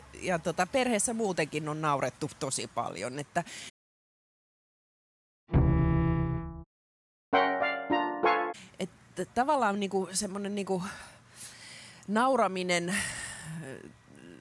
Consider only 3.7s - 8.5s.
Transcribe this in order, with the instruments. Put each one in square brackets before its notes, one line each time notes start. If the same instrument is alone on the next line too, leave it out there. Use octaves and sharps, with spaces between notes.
[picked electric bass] D#1 C#2 [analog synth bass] C3 [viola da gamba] E3
[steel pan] C#4 A#4 E5 F#5 G5 C6
D5 F5
D4 F4 A#5
F4 A4 B4 F5 G#5 C#6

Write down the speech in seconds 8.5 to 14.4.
että tavallaan niinku semmoinen niinku nauraminen